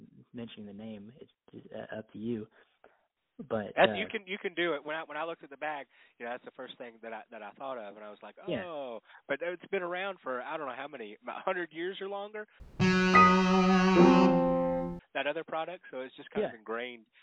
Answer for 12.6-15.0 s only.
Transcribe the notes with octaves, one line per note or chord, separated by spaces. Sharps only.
F#3
D#6 B6 D#7
F3 C4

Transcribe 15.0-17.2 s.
That other product, so it's just kind of ingrained